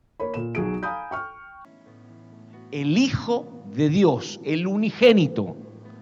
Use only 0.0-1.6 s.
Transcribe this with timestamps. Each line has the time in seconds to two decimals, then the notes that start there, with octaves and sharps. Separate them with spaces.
0.20 A#3 A#4 C#5 B5
0.34 A#2 E7
0.55 B1 F#3 G#4 D7
0.83 F5 G#5 A#5 B5 D#6 G6
1.11 G5 C#6 F6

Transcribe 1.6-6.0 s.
El Hijo de Dios, el unigénito,